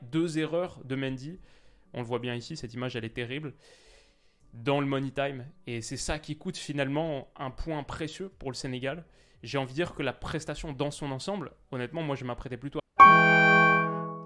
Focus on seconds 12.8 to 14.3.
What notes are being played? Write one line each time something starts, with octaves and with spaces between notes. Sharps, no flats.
E3 G#3 G5 C#6